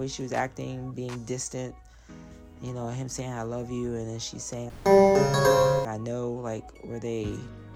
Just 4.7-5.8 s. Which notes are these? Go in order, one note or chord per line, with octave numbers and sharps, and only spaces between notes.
G3
C#3
C#5
C#3 C5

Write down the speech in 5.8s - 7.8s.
"I know." Like, were they?